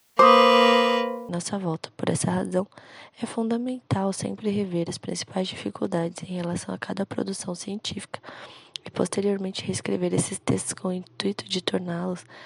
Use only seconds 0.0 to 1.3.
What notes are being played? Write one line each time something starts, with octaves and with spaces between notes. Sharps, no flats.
A#3 B4 C5 D6 D#6